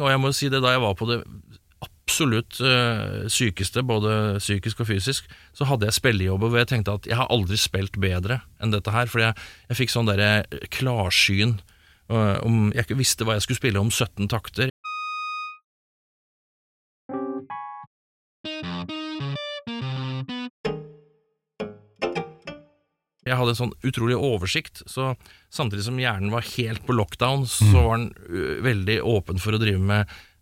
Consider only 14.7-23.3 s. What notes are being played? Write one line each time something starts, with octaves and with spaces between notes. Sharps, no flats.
D#6
C4 C#4 G4
G#5 B5 C#6
D#4
F2
D#4
C#3
D5
A#3
C3
C3
B3
D3 D#3 G#3 D#4
G#2
C4 D4 D#4 F4 A4
G4 A#4 G5 G#5
D4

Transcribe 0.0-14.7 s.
Og jeg må jo si det, da jeg var på det absolutt øh, sykeste, både psykisk og fysisk, så hadde jeg spillejobber hvor jeg tenkte at jeg har aldri spilt bedre enn dette her. Fordi jeg, jeg fikk sånn derre klarsyn eh, om Jeg ikke visste hva jeg skulle spille om 17 takter.